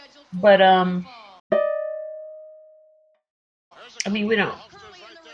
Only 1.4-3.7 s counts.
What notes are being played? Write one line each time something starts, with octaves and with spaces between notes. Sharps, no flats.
D5 D#5